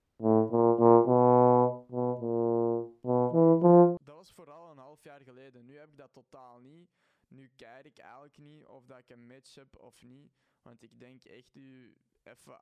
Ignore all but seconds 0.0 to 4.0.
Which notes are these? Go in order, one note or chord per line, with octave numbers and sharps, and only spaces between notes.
A2
A#2
A#2
B2
B2
A#2
B2
E3
F3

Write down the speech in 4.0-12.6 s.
dat was vooral een half jaar geleden. Nu heb ik dat totaal niet. Nu kijk ik eigenlijk niet of dat ik een match heb of niet. Want ik denk echt nu even